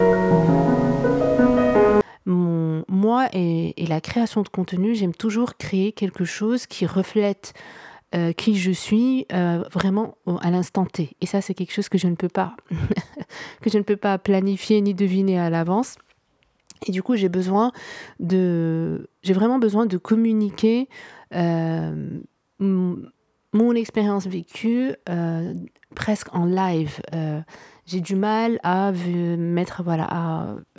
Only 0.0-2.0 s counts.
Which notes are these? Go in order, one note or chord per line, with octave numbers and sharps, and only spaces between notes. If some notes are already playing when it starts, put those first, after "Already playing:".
Already playing: F#3 E4 A#4
A#4
E3
C#3
B3
B3
B4
D#5
B3
D#5
G#3